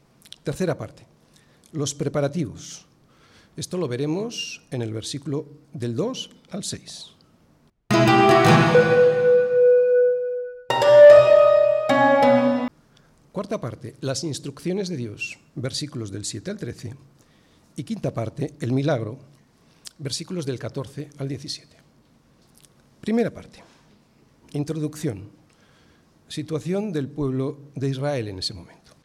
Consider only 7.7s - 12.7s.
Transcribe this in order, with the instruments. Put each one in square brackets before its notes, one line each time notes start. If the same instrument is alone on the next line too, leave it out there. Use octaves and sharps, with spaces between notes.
[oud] G#3 E4
G4
E4 F#4
D#3 E3 G#3
[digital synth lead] B4
[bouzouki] A#5
D4
D#5
C#4
B3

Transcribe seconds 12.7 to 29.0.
Cuarta parte, las instrucciones de Dios, versículos del 7 al 13. Y quinta parte, el milagro, versículos del 14 al 17. Primera parte, introducción, situación del pueblo de Israel en ese momento.